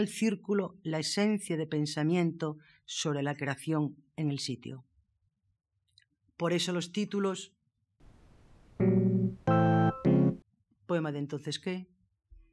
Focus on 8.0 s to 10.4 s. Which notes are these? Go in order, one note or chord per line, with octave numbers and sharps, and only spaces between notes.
A#2 F#3 G3
A2 E3 C5 G5 E6
C#3 F3 G#3 C4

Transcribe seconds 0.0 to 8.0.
el círculo la esencia de pensamiento sobre la creación en el sitio. Por eso los títulos,